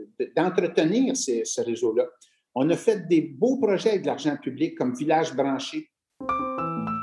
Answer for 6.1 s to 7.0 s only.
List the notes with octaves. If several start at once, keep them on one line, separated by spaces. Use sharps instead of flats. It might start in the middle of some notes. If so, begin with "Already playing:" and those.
C4
D6
C4
E3 E6
A2
E6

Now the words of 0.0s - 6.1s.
d'entretenir de, ce réseau-là. On a fait des beaux projets avec de l'argent public comme village branché.